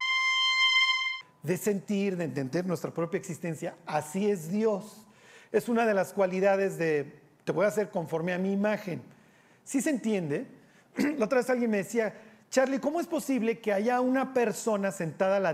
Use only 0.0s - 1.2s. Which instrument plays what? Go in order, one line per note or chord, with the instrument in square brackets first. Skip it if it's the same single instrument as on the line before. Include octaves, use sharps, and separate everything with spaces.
[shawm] C6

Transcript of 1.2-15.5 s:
de sentir, de entender nuestra propia existencia, así es Dios. Es una de las cualidades de, te voy a hacer conforme a mi imagen. ¿Sí se entiende? La otra vez alguien me decía, Charlie, ¿cómo es posible que haya una persona sentada a la